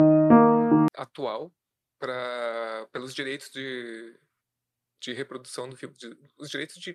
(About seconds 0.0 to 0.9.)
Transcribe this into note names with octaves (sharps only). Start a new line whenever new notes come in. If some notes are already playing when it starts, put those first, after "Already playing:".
Already playing: D#3 D#5
A#3
D#3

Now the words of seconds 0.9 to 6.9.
atual pra, pelos direitos de, de reprodução do filme, de- os direitos de